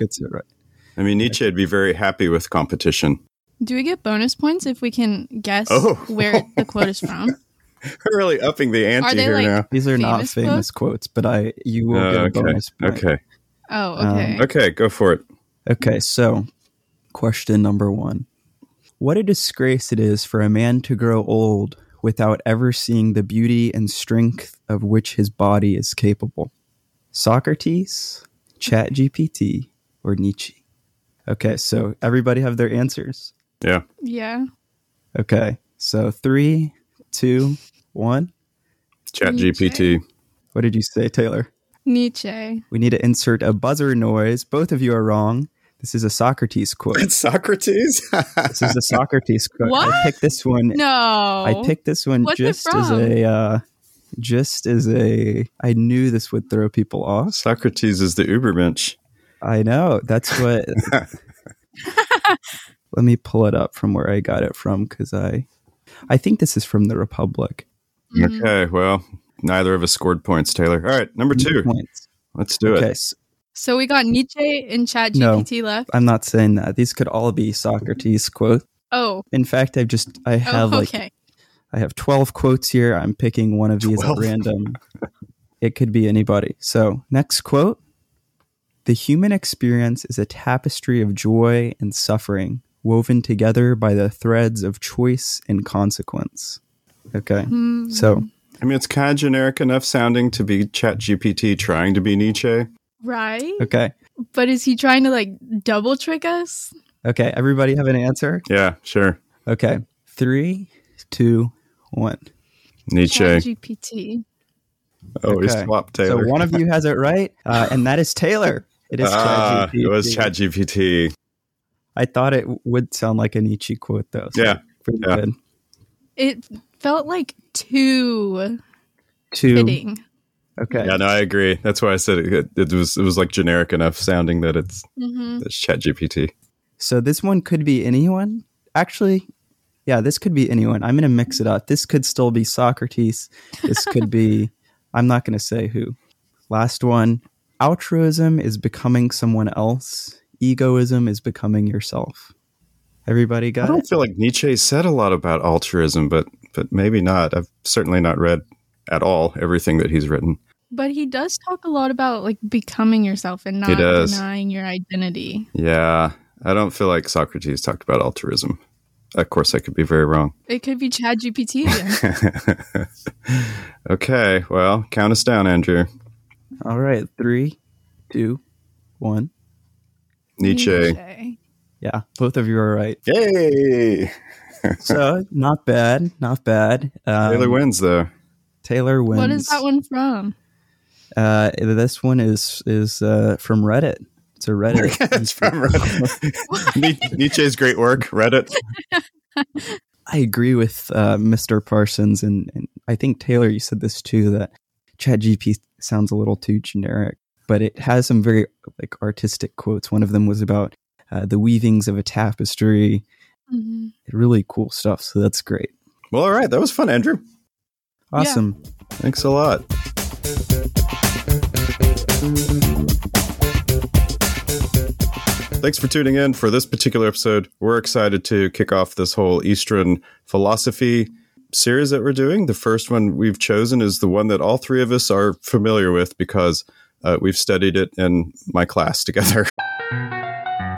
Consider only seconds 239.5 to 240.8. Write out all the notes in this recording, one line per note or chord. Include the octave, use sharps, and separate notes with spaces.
G5
A#4
B2
F#4
F5
F#5
F#2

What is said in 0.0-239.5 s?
gets it right. I mean, Nietzsche would be very happy with competition. Do we get bonus points if we can guess Oh. where the quote is from? We're really upping the ante Are they, here like- now. These are not Famous famous quotes, but I you will Oh, get a okay. bonus point. Okay. Oh, Um, okay. Okay. Go for it. Okay, so question number one. What a disgrace it is for a man to grow old without ever seeing the beauty and strength of which his body is capable. Socrates, ChatGPT, or Nietzsche? Okay, so everybody have their answers. Yeah. yeah. Okay, so three, two, one. ChatGPT. What did you say, Taylor? Nietzsche. We need to insert a buzzer noise. Both of you are wrong. This is a Socrates quote. It's Socrates. This is a Socrates quote. I What? picked this one No. I picked this one What's just as a uh, just as a I knew this would throw people off. Socrates is the Ubermensch. I know. That's what Let me pull it up from where I got it from cuz I I think this is from the Republic. Mhm. Okay. Well, neither of us scored points, Taylor. All right. Number two. Points. Let's do Okay, it. s- So we got Nietzsche and Chat No. GPT left. I'm not saying that. These could all be Socrates quotes. Oh, In fact, I've just I oh have like okay. I have 12 quotes here. I'm picking one of these 12. at random. it could be anybody. So, next quote The human experience is a tapestry of joy and suffering, woven together by the threads of choice and consequence. Okay. Hmm. So, I mean, it's kind of generic enough sounding to be Chat GPT trying to be Nietzsche. Right? okay. But is he trying to like double trick us? Okay. Everybody have an answer? Yeah, sure. Okay. Three, two, one. Nietzsche. Chat GPT. Always Okay. swap Taylor. So, one of you has it right, uh, and that is Taylor. It is Ah, ChatGPT. it was Chat GPT. I thought it would sound like a Nietzsche quote, though. so Yeah. Pretty Yeah. good. It felt like too Two. fitting. Okay. Yeah, no, I agree. That's why I said it, it was it was like generic enough sounding that it's hmm it's Chat GPT. So this one could be anyone. Actually, yeah, this could be anyone. I'm going to mix it up. This could still be Socrates. This could be, I'm not going to say who. Last one altruism is becoming someone else, egoism is becoming yourself. Everybody got it? I don't it? feel like Nietzsche said a lot about altruism, but but maybe not. I've certainly not read at all everything that he's written. But he does talk a lot about like becoming yourself and not denying your identity. Yeah, I don't feel like Socrates talked about altruism. Of course, I could be very wrong. It could be Chat GPT okay, well, count us down, Andrew. All right. Three, two, one. Nietzsche. Nietzsche. Yeah, both of you are right. Yay! So not bad, not bad. Um, Taylor wins though. Taylor wins. What is that one from? Uh, this one is is uh, from Reddit. It's a Reddit. it's from Reddit. Ni- Nietzsche's great work, Reddit. I agree with uh, Mr. Parsons, and, and I think Taylor, you said this too that ChatGPT sounds a little too generic, but it has some very like artistic quotes. One of them was about uh, the weavings of a tapestry. Mhm. Really cool stuff. So that's great. Well, all right, that was fun, Andrew. Awesome. Thanks a lot. Thanks for tuning in for this particular episode. We're excited to kick off this whole Eastern philosophy series that we're doing. The first one we've chosen is the one that all three of us are familiar with because uh, we've studied it in my class together.